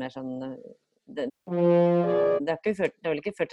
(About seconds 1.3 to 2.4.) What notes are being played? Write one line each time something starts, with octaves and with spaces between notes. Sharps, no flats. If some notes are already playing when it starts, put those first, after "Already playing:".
F3
D#2 B2 G#4 D5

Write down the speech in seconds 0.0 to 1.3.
mer sånn det,